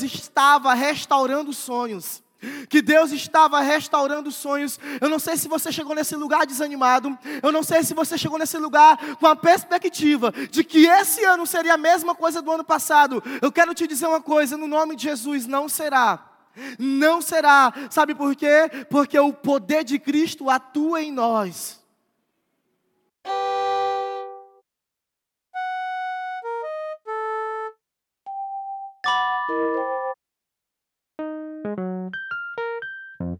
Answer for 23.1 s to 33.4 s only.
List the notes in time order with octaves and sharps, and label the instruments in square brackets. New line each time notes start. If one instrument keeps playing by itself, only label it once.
[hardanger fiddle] G4 B4
[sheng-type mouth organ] F#5
A#4
D#5
A4
[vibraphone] G5
[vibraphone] F#5 [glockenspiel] B5 D6 A6
[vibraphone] E4 A#4 D#5
C5 G5
[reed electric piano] D#4
G#3
F#3
G6
F6
A#4
G6
F2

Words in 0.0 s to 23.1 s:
estava restaurando sonhos que Deus estava restaurando sonhos. Eu não sei se você chegou nesse lugar desanimado, eu não sei se você chegou nesse lugar com a perspectiva de que esse ano seria a mesma coisa do ano passado. Eu quero te dizer uma coisa, no nome de Jesus, não será. Não será. Sabe por quê? Porque o poder de Cristo atua em nós.